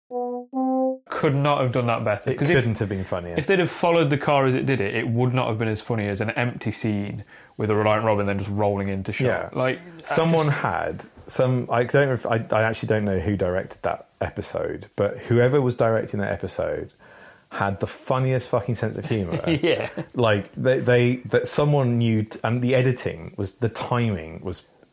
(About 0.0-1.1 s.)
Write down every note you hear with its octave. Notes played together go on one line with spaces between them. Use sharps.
B3
C4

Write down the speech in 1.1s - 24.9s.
Could not have done that better. It couldn't if, have been funnier. if they'd have followed the car as it did it, it would not have been as funny as an empty scene with a Reliant Robin then just rolling into shot. Yeah. Like, Someone had some. I don't. I, I actually don't know who directed that episode, but whoever was directing that episode had the funniest fucking sense of humor. yeah. like they, they that someone knew, t- and the editing was the timing was